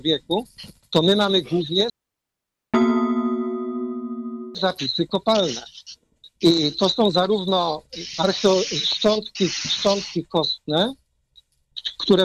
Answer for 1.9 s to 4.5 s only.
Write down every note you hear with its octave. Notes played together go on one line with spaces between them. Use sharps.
A#3 B3 F#4 D#6